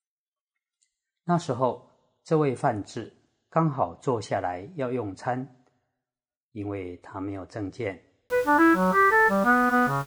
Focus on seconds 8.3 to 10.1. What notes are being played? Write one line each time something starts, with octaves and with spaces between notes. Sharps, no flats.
B4
D4
E4
F#3
G4
A4
G3
B3
B3
C#3